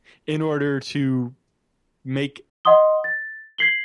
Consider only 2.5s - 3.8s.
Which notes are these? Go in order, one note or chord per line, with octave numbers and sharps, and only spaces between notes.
D#5 F#5 C6 D#6 G7
A6
G#6 B6 C7 F#7 G7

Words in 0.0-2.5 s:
in order to make